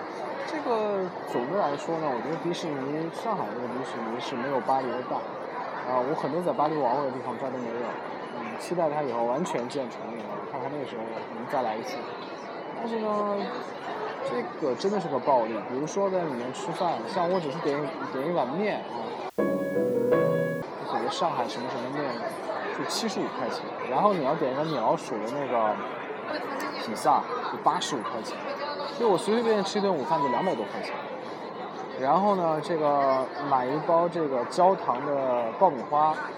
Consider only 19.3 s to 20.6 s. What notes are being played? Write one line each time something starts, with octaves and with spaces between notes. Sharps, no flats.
F#2 D3 G3 C#4 C#5
C#2 B2 G3 B3 E4 B4
A#4
B4
C#3 E3 B3 C#5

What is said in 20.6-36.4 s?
所谓上海什么什么面，就七十五块钱。然后你要点一个鸟鼠的那个披萨，就八十五块钱。就我随随便便吃一顿午饭就两百多块钱。然后呢，这个买一包这个焦糖的爆米花